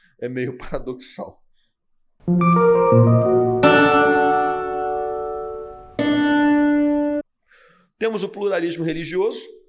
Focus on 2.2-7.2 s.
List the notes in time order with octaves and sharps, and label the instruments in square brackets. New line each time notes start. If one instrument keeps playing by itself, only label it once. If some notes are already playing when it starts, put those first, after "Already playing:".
[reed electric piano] F3
D6
A#4
C5
A#2
D#5
F#4
[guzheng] D4 [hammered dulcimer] F#4 A4 F#5
[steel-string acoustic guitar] D4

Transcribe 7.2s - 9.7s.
Temos o pluralismo religioso,